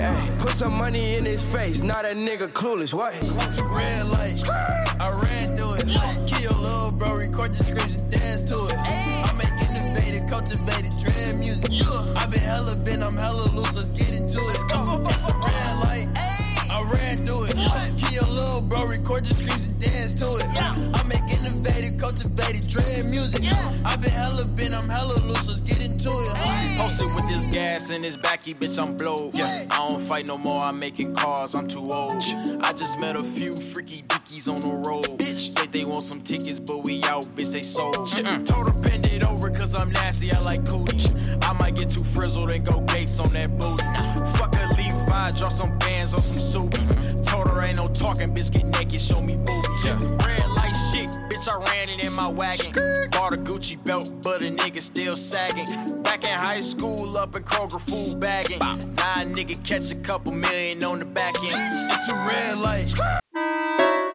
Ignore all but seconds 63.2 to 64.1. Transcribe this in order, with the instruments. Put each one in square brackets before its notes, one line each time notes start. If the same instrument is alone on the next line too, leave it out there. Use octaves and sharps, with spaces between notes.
[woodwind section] D#4 E4
[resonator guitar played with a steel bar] F#4 C#5 E5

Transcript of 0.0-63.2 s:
Ayy, put some money in his face. Not a nigga clueless. What? It's a red light. I ran through it. Kill little bro, record the screams and dance to it. I make innovative, cultivated dread music. I been hella been, I'm hella loose, let's get into it. It's a red light. I ran through it. Kill little bro, record the screams and dance to it. I make innovative, cultivated dread music. I been hella been, I'm hella loose, let's get into it. Posted with this gas in his backy, bitch, I'm blowed. I don't fight no more, I'm making cars, I'm too old. I just met a few freaky dickies on the road. Bitch, say they want some tickets, but we out, bitch, they sold. Mm-mm. Told her bend it over, cause I'm nasty, I like cooties. I might get too frizzled and go gates on that booty. Fuck a Levi, drop some bands on some subies. Told her ain't no talking, bitch, get naked, show me boobies. Red light shit, bitch, I ran it in my wagon. Bought a Gucci belt, but a nigga still sagging. Back in high school, up in Kroger, food bagging. A nigga catch a couple million on the back end. It's a red light.